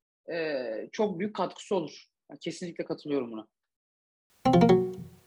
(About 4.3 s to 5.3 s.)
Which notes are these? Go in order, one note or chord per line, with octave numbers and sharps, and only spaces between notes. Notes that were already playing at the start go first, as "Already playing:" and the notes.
C4
F3
A#3
F#3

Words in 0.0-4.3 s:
e, çok büyük katkısı olur. Yani kesinlikle katılıyorum buna.